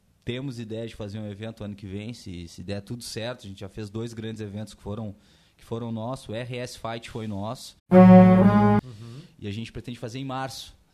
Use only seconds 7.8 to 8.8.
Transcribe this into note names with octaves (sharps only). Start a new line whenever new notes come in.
A1 A2 F#3
G#3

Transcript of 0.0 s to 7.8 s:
temos ideia de fazer um evento ano que vem, se, se der tudo certo. A gente já fez dois grandes eventos que foram, que foram nossos. O RS Fight foi nosso.